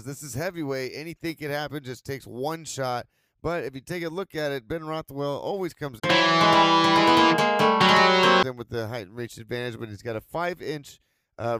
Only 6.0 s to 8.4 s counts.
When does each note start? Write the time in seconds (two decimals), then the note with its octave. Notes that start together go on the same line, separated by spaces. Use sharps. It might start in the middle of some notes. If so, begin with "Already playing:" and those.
6.03 F3
6.10 E3 F#3
6.41 G#3
6.53 G3
6.84 G3
6.96 G#3
7.07 B3
7.17 G#3 A#3
7.38 G#3 A#3
7.59 G3 A3
7.81 F#3 G3
7.89 G#3
7.96 G3
8.23 A#3 C4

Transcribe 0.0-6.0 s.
this is heavyweight, anything can happen. Just takes one shot. But if you take a look at it, Ben Rothwell always comes